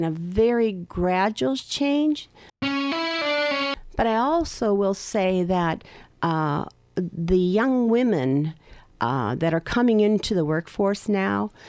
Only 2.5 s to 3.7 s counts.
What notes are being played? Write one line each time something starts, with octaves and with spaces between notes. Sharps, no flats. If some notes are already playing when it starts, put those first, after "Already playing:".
C#4
E4
D4
C#4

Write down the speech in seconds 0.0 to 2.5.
a very gradual change,